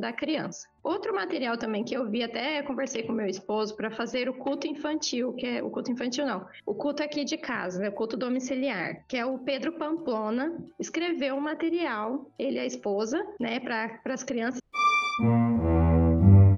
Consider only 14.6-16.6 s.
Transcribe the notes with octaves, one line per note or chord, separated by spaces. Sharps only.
D6
A#2
E2
G2